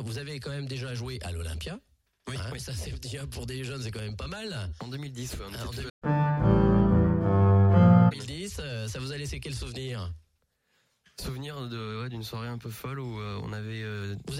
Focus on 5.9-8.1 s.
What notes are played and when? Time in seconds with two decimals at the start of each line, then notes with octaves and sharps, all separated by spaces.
6.04 D3
6.39 A1 G3
6.89 E2
7.20 G2
7.70 A#2 F3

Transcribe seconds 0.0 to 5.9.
vous avez quand même déjà joué à l'Olympia. Oui. Hein, mais ça c'est déjà pour des jeunes, c'est quand même pas mal. En 2010, ouais, on était En tout jeunes.